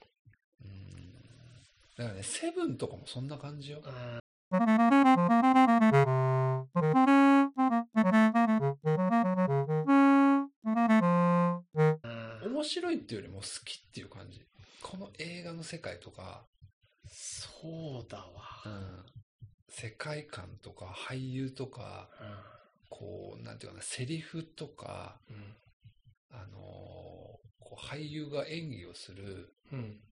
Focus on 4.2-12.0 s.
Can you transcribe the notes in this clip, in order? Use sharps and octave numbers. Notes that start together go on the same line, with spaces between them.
F#3
A#3
A3
A#3
C#4
C4
F3
A#3
C4
C4
A#3
A3
C#3
C3
F3
D#3
C4
C#4
C4
A#3
A3
F#3
A3
A#3
A3
C#3
D#3
F#3
A#3
F#3
F#3
C#3
D#3
C#4
A3
A#3
A3
F3
D#3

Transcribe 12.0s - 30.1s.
面白いっていうよりも好きっていう感じ。この映画の世界とか、そうだわ。うん。世界観とか俳優とか、うんこう、なんていうかな、セリフとか、うんあのーこう俳優が演技をするうん。